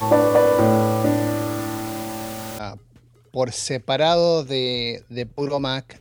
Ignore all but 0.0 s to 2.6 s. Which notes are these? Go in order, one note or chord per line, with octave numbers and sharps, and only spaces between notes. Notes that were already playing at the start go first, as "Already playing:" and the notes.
Already playing: A2 A5 C#6
D4 B4 D5
B4 D5
A2
D4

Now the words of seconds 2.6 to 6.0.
por separado de, de Puro Mac,